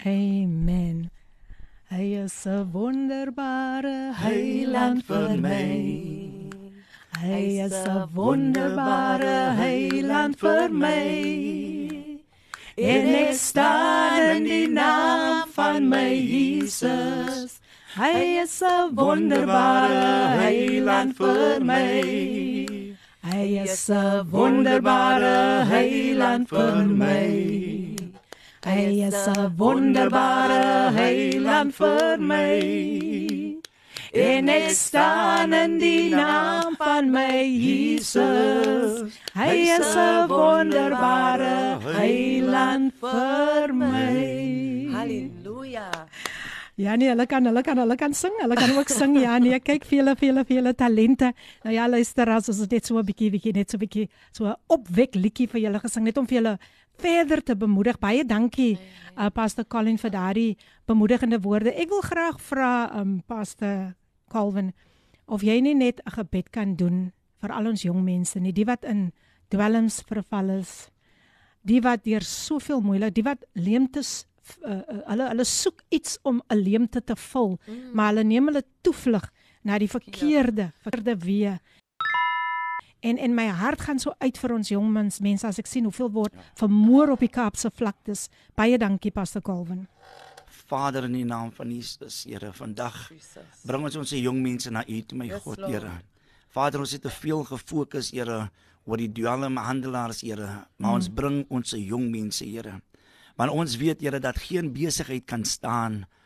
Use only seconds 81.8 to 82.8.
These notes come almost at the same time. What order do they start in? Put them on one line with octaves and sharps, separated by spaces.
E6 A6 C7 B5